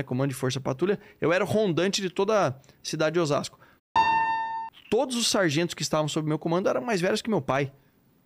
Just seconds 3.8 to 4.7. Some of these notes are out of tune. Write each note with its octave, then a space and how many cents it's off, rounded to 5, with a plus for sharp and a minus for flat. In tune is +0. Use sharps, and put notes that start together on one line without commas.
A5 +35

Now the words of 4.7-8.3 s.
Todos os sargentos que estavam sob meu comando eram mais velhos que meu pai.